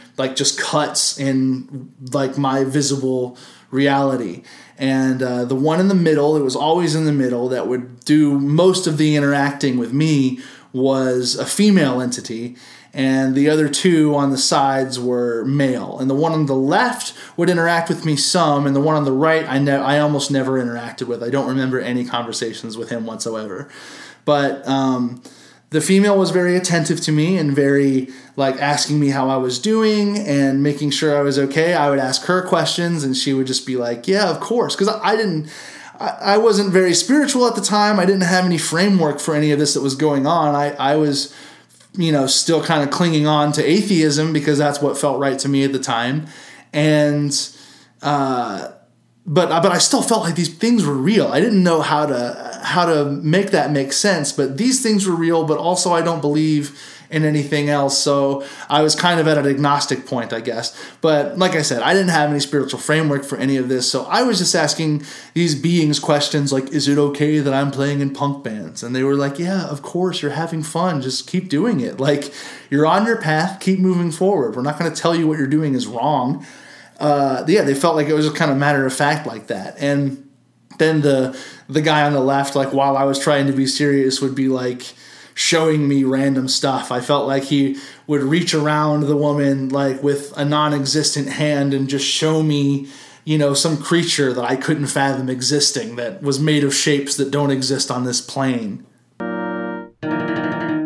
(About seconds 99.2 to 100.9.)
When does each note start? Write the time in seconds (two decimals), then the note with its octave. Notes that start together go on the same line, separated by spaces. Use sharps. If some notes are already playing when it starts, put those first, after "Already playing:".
Already playing: A#2 F#3 A#3 D#4 A#4
100.03 A#2 D#3 F#3 A#3 D#4 A#4
100.11 E3
100.20 D#3
100.28 E3
100.36 D#3
100.43 E3
100.52 D#3
100.60 E3
100.68 D#3